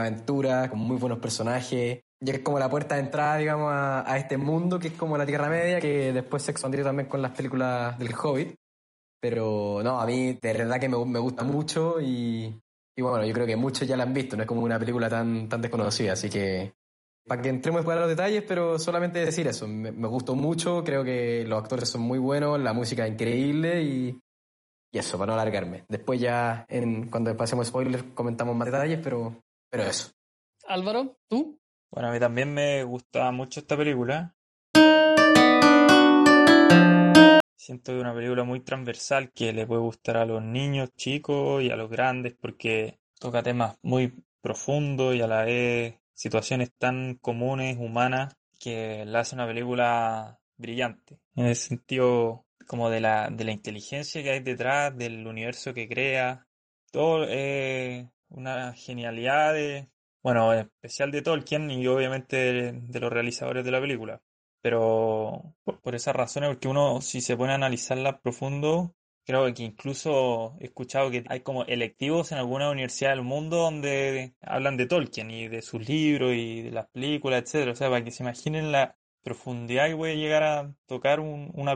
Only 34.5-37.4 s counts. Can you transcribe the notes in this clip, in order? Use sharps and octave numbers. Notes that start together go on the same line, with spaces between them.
D#4
D5
B3
D4
F#4
D5
E4
F3
D#4